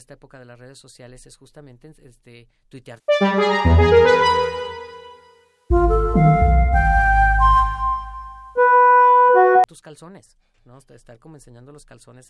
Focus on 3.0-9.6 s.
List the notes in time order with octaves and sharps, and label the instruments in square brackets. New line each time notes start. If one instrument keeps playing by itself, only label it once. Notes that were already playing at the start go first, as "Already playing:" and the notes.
[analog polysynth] D5
G3
G#4
A#5
E2
G#4
A#4
B4
B5
[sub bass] G#1 [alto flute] F4
[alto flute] A4
[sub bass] D#3 [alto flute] F5
[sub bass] B1
[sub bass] G#1 [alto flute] G5
[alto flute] C6
[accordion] B4
F#4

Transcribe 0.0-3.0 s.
esta época de las redes sociales es justamente este tuitear